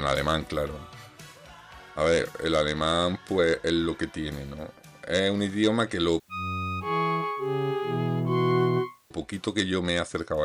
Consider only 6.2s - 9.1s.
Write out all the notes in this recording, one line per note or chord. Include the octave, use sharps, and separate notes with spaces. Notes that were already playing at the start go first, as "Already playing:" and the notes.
F#2 D#6
E3 G#4 C#6
C#3 G4 G#4
B2 E3
F#4 C6 C#6